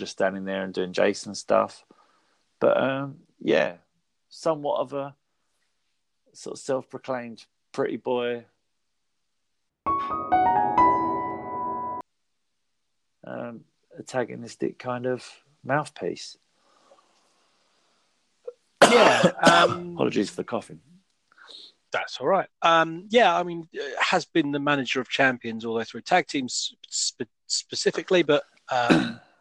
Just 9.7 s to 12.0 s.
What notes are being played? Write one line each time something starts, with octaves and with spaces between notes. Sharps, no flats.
C#6
D#6
F#5
A#5
G#5
B5